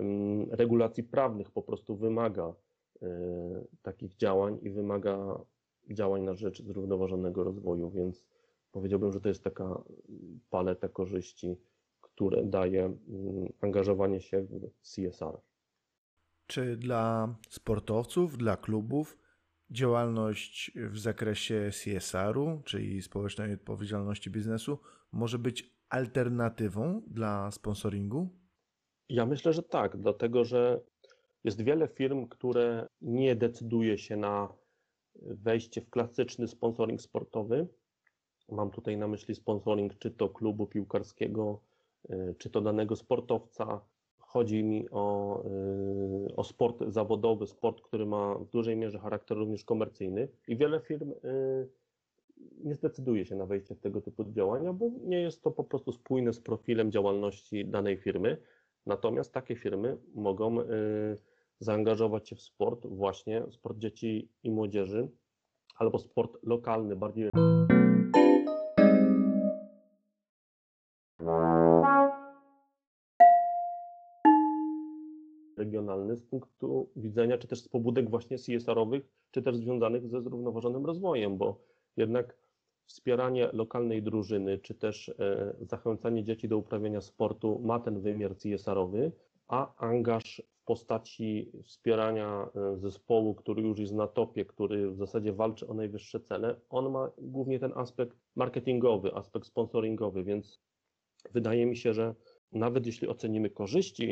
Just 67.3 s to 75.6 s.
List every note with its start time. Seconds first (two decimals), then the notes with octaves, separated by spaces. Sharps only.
67.33 A2 E3 B4
67.70 B2 F#3 A3 B3 C#4
68.14 C4 D4 F4 G4 B4 A5
68.47 D#5
68.77 G3 G#3 C4 D#4 D5 D#5
71.23 E2
71.82 C#4
73.20 F5
74.25 D#4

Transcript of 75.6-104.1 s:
regionalny z punktu widzenia, czy też z pobudek właśnie CSR-owych, czy też związanych ze zrównoważonym rozwojem, bo jednak wspieranie lokalnej drużyny, czy też y, zachęcanie dzieci do uprawiania sportu ma ten wymiar CSR-owy, a angaż w postaci wspierania e, zespołu, który już jest na topie, który w zasadzie walczy o najwyższe cele, on ma głównie ten aspekt marketingowy, aspekt sponsoringowy, więc wydaje mi się, że nawet jeśli ocenimy korzyści